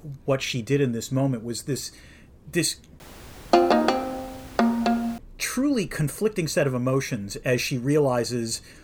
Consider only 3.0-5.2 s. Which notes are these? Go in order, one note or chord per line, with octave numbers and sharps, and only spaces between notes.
C4 F4
A#3 D#4
C4
A#3
A#3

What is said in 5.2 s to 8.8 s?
truly conflicting set of emotions as she realizes